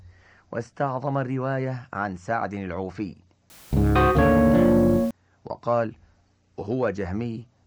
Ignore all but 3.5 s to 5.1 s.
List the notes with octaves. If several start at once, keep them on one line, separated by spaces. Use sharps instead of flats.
C#2 G#2
F#4 C5 D#6
A1 D#2 D3 A#3 C#5
F#1 F3 D4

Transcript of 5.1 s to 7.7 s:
وقال هو جهمي